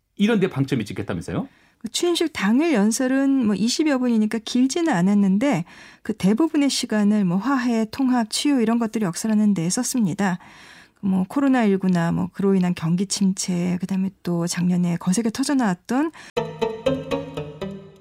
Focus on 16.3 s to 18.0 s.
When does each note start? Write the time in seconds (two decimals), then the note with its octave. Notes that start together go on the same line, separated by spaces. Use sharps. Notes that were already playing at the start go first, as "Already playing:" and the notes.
16.37 A3 A#3 A4
16.62 A3 A#3 A4
16.86 D3 C4 C5
17.11 A#3 C#4 C#5
17.37 D3
17.62 G3